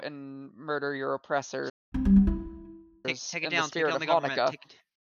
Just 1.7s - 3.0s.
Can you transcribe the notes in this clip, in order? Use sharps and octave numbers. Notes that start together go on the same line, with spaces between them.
C4
G3
B3
E4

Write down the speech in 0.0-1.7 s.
and murder your oppressors.